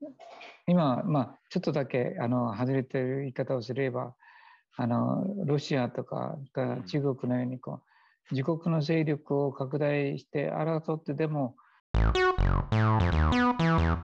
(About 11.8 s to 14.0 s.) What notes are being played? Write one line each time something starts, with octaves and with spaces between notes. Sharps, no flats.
A1
F#4
F#1
A2
F2
D#2
B3
E3
E2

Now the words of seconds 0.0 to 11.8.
今、まあ、ちょっとだけ、あの、外れてる言い方をすれば、あの、ロシアとかが中国のように、こ自国の勢力を拡大して争ってでも、